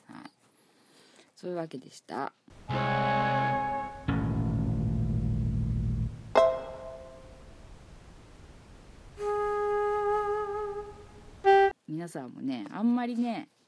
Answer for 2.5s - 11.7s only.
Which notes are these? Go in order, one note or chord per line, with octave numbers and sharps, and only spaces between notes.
C2 G#3 C4 C#5 F#5 G#5
D#1 A1 G#2 C#4
C5 E5
G#4
G4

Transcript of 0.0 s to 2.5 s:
はい。そういうわけでした。